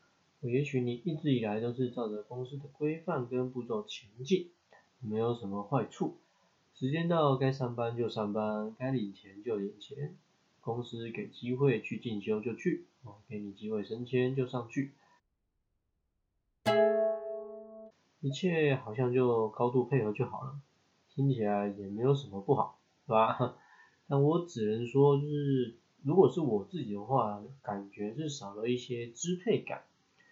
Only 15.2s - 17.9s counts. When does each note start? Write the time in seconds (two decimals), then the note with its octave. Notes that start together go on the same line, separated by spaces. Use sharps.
16.66 A3 G#4 E5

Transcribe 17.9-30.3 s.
一切好像就高度配合就好了，听起来也没有什么不好，是吧？但我只能说，就是如果是我自己的话，感觉是少了一些支配感。